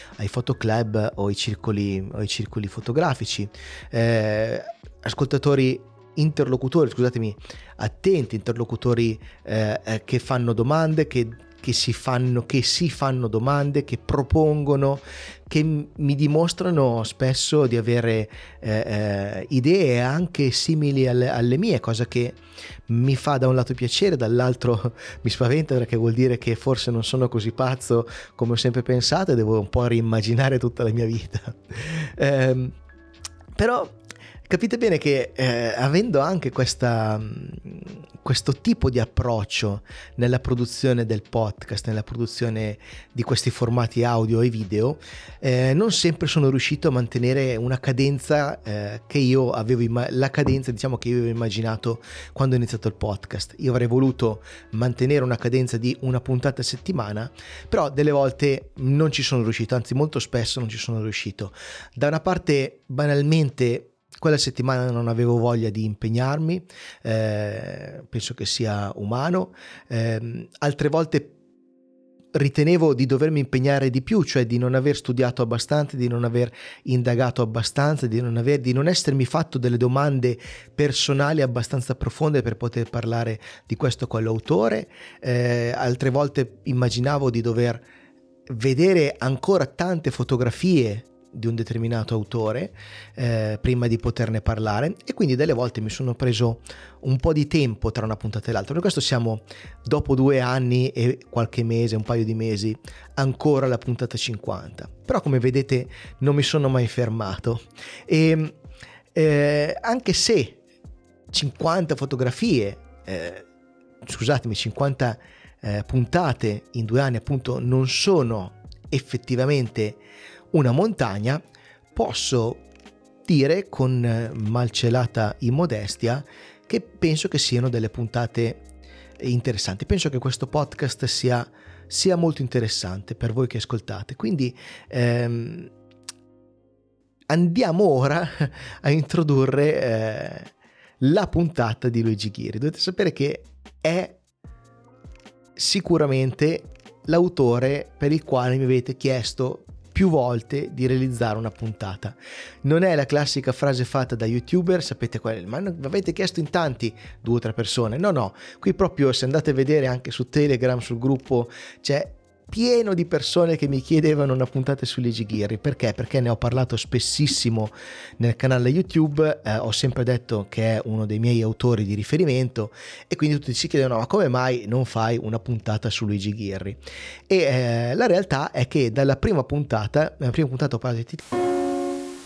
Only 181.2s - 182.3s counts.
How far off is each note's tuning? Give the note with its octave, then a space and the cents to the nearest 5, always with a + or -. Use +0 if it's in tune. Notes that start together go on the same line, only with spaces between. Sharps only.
C#4 +5 F4 +40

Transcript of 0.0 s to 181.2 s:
ai fotoclub o ai circoli, o ai circoli fotografici. Eh, ascoltatori interlocutori, scusatemi, attenti, interlocutori eh, eh, che fanno domande, che, che, si fanno, che si fanno domande, che propongono, che mi dimostrano spesso di avere eh, eh, idee anche simili alle, alle, mie, cosa che mi fa da un lato piacere, dall'altro mi spaventa perché vuol dire che forse non sono così pazzo come ho sempre pensato e devo un po' rimmaginare tutta la mia vita. Eh, però capite bene che eh, avendo anche questa, mm, questo tipo di approccio nella produzione del podcast, nella produzione di questi formati audio e video, eh, non sempre sono riuscito a mantenere una cadenza eh, che io avevo, imma- la cadenza diciamo che io avevo immaginato quando ho iniziato il podcast. Io avrei voluto mantenere una cadenza di una puntata a settimana, però delle volte non ci sono riuscito, anzi molto spesso non ci sono riuscito. Da una parte banalmente quella settimana non avevo voglia di impegnarmi, eh, penso che sia umano, eh, altre volte ritenevo di dovermi impegnare di più, cioè di non aver studiato abbastanza, di non aver indagato abbastanza, di non, aver, di non essermi fatto delle domande personali abbastanza profonde per poter parlare di questo con l'autore. Eh, altre volte immaginavo di dover vedere ancora tante fotografie di un determinato autore eh, prima di poterne parlare e quindi delle volte mi sono preso un po' di tempo tra una puntata e l'altra. Per questo siamo dopo due anni e qualche mese, un paio di mesi, ancora alla puntata 50. Però come vedete non mi sono mai fermato e eh, anche se 50 fotografie, eh, scusatemi, 50 eh, puntate in due anni appunto non sono effettivamente una montagna, posso dire con eh, malcelata immodestia che penso che siano delle puntate interessanti. Penso che questo podcast sia, sia molto interessante per voi che ascoltate. Quindi ehm, andiamo ora a introdurre eh, la puntata di Luigi Ghiri. Dovete sapere che è sicuramente l'autore per il quale mi avete chiesto più volte di realizzare una puntata. Non è la classica frase fatta da youtuber, sapete qual è, ma avete chiesto in tanti, due o tre persone. No, no, qui proprio se andate a vedere anche su Telegram, sul gruppo, c'è pieno di persone che mi chiedevano una puntata su Luigi Ghirri. Perché? Perché ne ho parlato spessissimo nel canale YouTube, eh, ho sempre detto che è uno dei miei autori di riferimento e quindi tutti si chiedono ma come mai non fai una puntata su Luigi Ghirri? E eh, la realtà è che dalla prima puntata, nella prima puntata ho parlato